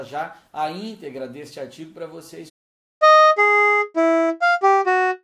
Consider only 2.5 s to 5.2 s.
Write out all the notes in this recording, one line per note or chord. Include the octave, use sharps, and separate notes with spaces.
D#5
G#4
E4
F5
G4
F#4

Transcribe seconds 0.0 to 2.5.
já a íntegra deste artigo para vocês